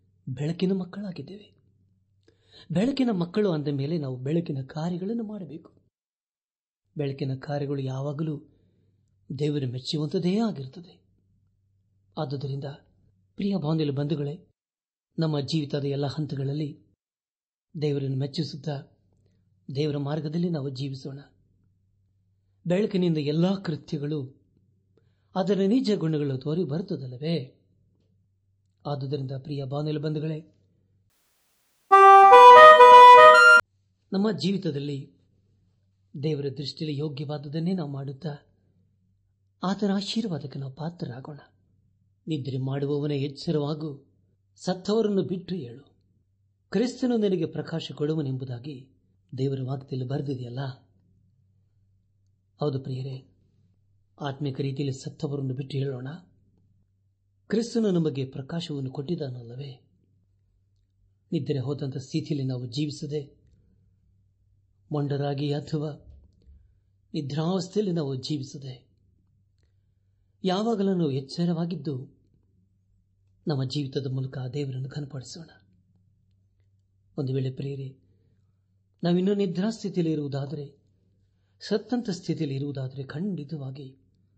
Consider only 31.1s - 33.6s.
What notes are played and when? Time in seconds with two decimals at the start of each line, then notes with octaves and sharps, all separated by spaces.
31.92 G4
32.32 B4
32.56 D#5
32.79 B4
32.92 B4
33.17 D#5
33.34 F6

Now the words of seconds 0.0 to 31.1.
ಬೆಳಕಿನ ಮಕ್ಕಳಾಗಿದ್ದೇವೆ. ಬೆಳಕಿನ ಮಕ್ಕಳು ಅಂದ ಮೇಲೆ ನಾವು ಬೆಳಕಿನ ಕಾರ್ಯಗಳನ್ನು ಮಾಡಬೇಕು. ಬೆಳಕಿನ ಕಾರ್ಯಗಳು ಯಾವಾಗಲೂ ದೇವರು ಮೆಚ್ಚುವಂಥದ್ದೇ ಆಗಿರುತ್ತದೆ. ಆದುದರಿಂದ, ಪ್ರಿಯ ಬಾಂಧವ್ಯ ಬಂಧುಗಳೇ, ನಮ್ಮ ಜೀವಿತದ ಎಲ್ಲ ಹಂತಗಳಲ್ಲಿ ದೇವರನ್ನು ಮೆಚ್ಚಿಸುತ್ತಾ ದೇವರ ಮಾರ್ಗದಲ್ಲಿ ನಾವು ಜೀವಿಸೋಣ. ಬೆಳಕಿನಿಂದ ಎಲ್ಲಾ ಕೃತ್ಯಗಳು ಅದರ ನಿಜ ಗುಣಗಳು ತೋರಿ ಬರುತ್ತದಲ್ಲವೇ? ಆದುದರಿಂದ ಪ್ರಿಯ ಬಾನುಲ ಬಂಧುಗಳೇ,